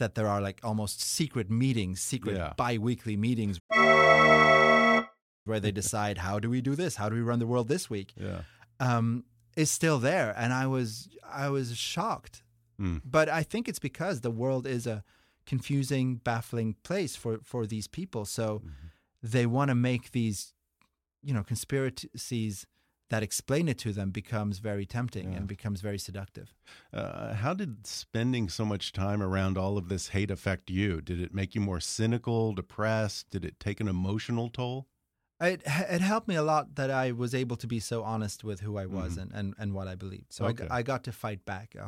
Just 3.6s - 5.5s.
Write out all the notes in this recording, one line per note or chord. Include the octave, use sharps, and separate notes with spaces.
D#2 E5 C#6